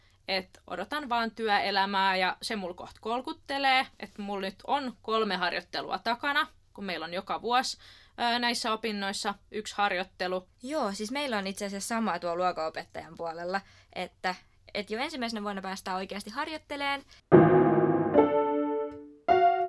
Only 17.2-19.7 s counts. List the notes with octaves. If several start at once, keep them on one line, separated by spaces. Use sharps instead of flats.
G#1 D2 A#2 D#3 E3
D4 A4
F#4 F5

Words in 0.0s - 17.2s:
Että odotan vaan työelämää ja se mulla kohta kolkuttelee, että mulla nyt on kolme harjoittelua takana, kun meillä on joka vuosi ää, näissä opinnoissa yksi harjoittelu. Joo, siis meillä on itse asiassa sama tuo luokaopettajan puolella, että et jo ensimmäisenä vuonna päästään oikeasti harjoitteleen